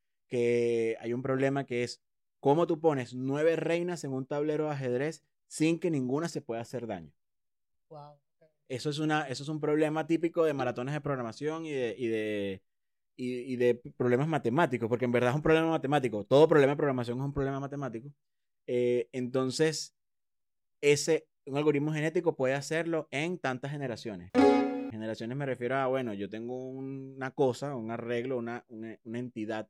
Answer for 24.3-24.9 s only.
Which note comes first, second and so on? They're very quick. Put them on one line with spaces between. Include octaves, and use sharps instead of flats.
B3 C#4 G#4